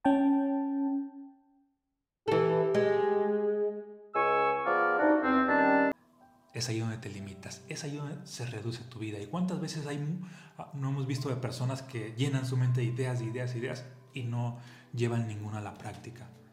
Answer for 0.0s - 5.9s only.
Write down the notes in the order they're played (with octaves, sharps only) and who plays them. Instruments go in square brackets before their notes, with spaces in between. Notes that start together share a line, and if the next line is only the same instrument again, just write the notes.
[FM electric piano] C#4 G5 A5
[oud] E3 A4 [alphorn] G4
[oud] G#3
[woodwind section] C#2 G#3 G#5 C#6 E6
F3 B3 G#4 A#4 D5
C3 D4 D#4 F#4
E2 C4
D#3 G3 C#4 D4 A5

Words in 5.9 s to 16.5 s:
es ahí donde te limitas, es ahí donde se reduce tu vida. ¿Y cuántas veces hay, ah, no hemos visto de personas que llenan su mente de ideas, de ideas, ideas y no llevan ninguna a la práctica,